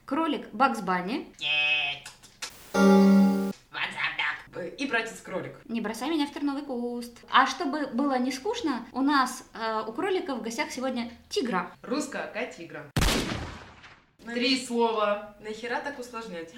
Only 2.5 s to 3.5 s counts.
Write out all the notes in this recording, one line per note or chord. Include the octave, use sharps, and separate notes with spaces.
G3 C#4 G4 A#4